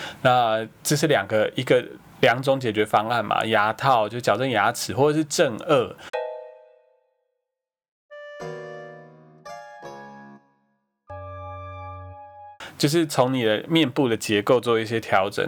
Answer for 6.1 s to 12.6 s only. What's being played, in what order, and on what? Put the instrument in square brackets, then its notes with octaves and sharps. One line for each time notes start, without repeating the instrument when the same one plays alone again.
[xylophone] B4 C5 D#5 E5 G#5 A5
[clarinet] D5
[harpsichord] D#2 B2 F5
[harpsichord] D5 F5 [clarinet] G#5
[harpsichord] C#2 C#5
[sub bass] F#2 [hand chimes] D5 [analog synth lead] G#5 [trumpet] D6